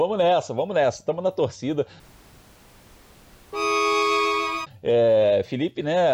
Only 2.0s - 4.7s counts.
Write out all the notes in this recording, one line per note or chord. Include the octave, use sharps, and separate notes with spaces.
E4 G#4 C#6 D#6